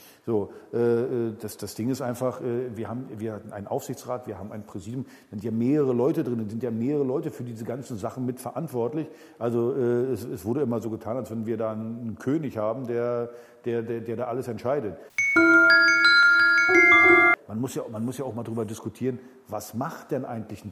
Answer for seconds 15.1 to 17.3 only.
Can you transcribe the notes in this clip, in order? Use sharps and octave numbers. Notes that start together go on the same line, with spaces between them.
C#7
E4 F6
F6
G#6
C#7
F6
F6
G#6
C#7
F#4
F4 C7
E4 D6
F#4
F4 F6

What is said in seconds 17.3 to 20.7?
Man muss, ja, man muss ja auch mal darüber diskutieren, was macht denn eigentlich ein